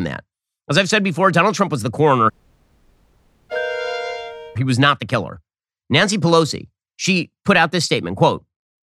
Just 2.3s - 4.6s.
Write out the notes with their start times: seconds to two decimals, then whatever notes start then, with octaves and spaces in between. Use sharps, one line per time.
3.51 A#4 B4 D#5 F5 G6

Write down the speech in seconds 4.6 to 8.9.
He was not the killer. Nancy Pelosi, she put out this statement, quote,